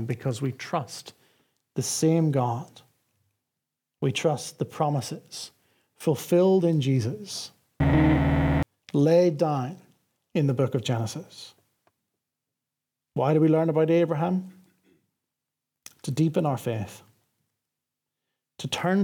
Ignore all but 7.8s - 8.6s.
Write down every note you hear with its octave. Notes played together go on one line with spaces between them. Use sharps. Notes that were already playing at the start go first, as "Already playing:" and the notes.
Already playing: D#2 C#3
D#3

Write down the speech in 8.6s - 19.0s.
laid down in the book of Genesis. Why do we learn about Abraham? To deepen our faith, to turn